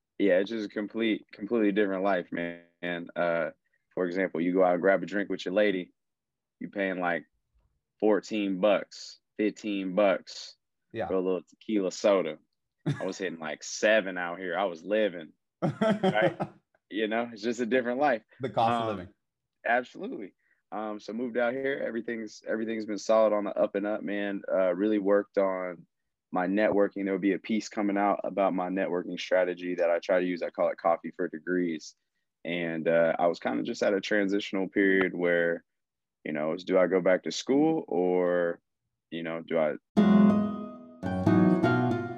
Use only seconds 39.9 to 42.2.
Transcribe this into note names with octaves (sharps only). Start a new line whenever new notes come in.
E2 F#3 G#3 F4
D#5
F#2 G5
E3 F#3 B3 D#4
B2 F4 F#4 D5 F5
F4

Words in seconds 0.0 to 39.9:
yeah, it's just a complete, completely different life, man. And uh, for example, you go out and grab a drink with your lady, you paying like 14 bucks, 15 bucks yeah. for a little tequila soda. I was hitting like seven out here. I was living, right. you know, it's just a different life. the cost of Um, living. Absolutely. Um, so moved out here. Everything's everything's been solid on the up and up, man. Uh, really worked on my networking. There will be a piece coming out about my networking strategy that I try to use. I call it coffee for degrees. And uh, I was kind of just at a transitional period where, you know, is do I go back to school or, you know, do I